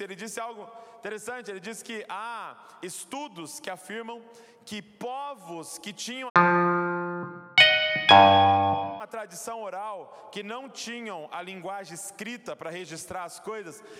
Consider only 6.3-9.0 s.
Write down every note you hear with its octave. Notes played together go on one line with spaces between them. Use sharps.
F3
D#5 F#5
G2 G#5